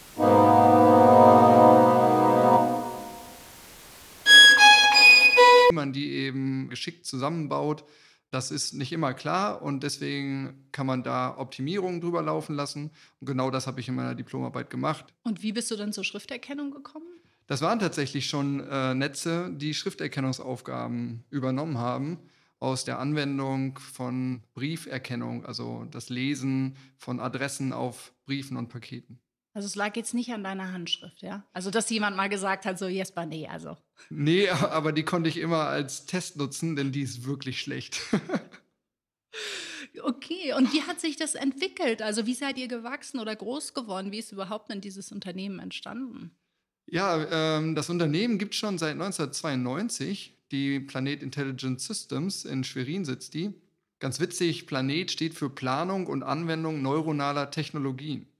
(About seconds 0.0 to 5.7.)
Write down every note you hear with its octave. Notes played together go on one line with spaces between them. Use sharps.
G#2 B2 A#3 B3 D#4
G#6
G#5
D#7
B4